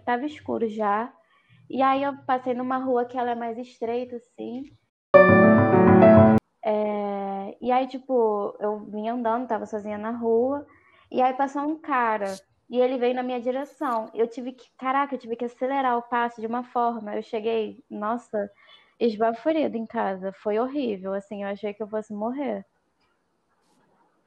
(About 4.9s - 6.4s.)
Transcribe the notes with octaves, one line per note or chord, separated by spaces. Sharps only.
F#3 D5
A2
A3
A2
F#3
A2
A3 E5
A2